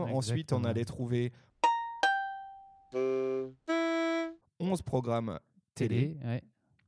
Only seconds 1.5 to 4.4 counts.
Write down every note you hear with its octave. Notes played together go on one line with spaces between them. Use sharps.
A#5
G5
C3
E4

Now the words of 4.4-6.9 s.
11 programmes télé, télé, ouais.